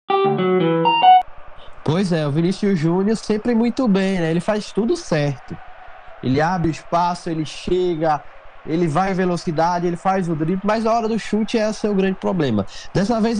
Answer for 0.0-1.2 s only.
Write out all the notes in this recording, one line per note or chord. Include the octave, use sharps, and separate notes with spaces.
G4
D2
F#3
E3
A#5
F#5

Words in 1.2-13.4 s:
Pois é, o Vinícius Júnior sempre muito bem, né? Ele faz tudo certo. Ele abre espaço, ele chega, ele vai em velocidade, ele faz o drible, mas a hora do chute é o seu grande problema. Dessa vez